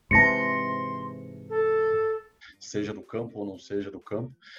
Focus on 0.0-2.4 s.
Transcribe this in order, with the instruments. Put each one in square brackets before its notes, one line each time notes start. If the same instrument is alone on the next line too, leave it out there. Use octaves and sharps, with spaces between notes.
[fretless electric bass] G#2 C3 E3 [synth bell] A5 A#6 C#7 [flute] C6
[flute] A4